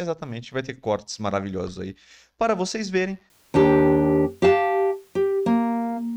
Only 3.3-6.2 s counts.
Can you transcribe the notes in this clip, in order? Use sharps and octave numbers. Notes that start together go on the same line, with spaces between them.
D#2 D4 G4
G4 F5 A5
G4
A#3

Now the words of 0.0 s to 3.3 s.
Exatamente, vai ter cortes maravilhosos aí para vocês verem.